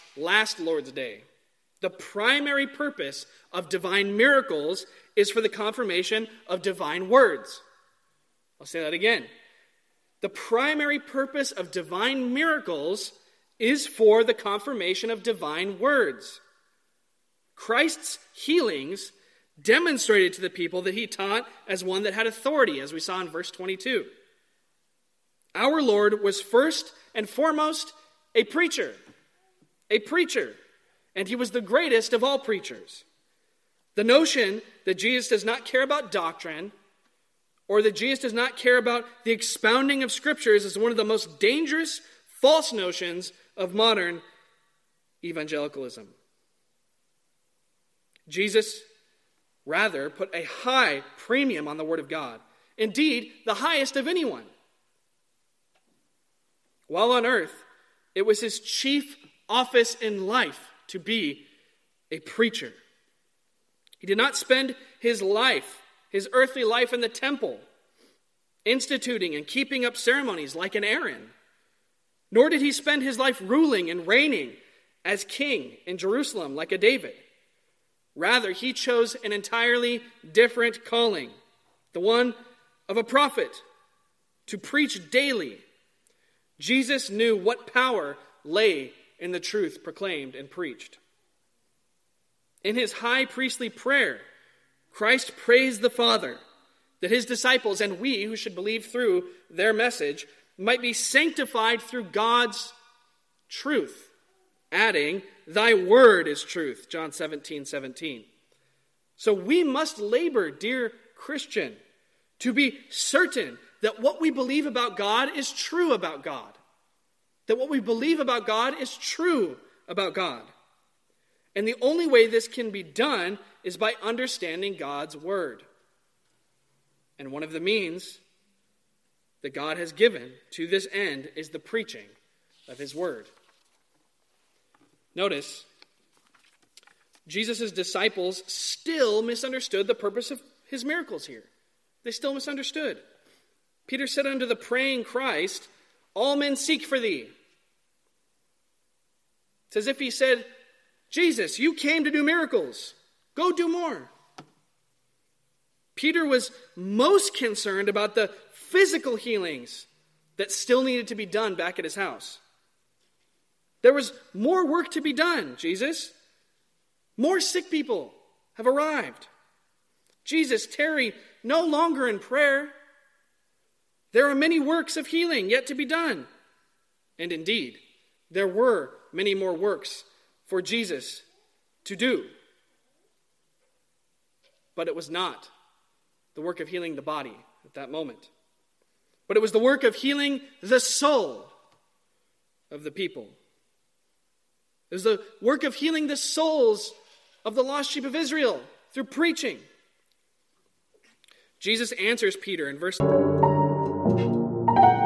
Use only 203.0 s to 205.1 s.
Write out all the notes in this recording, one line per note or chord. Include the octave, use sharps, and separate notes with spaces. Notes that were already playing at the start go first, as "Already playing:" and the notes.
Already playing: F#2 D3 G3 C#5
C#5
A#5
A#1 A#2 F#3
A#5
G5
F#5